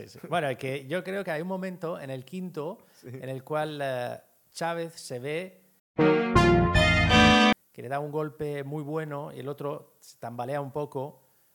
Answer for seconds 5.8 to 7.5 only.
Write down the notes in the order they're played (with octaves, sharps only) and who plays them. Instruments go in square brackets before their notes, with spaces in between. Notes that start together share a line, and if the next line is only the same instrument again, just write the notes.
[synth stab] D#3 [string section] F#3 A#3
[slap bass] A#1 D#3 G3 [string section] F2 [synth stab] F4
[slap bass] G#1 E2 D#3 [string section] D#5 F5 [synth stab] A6
[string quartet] A3 B3 D4 [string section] D6 G6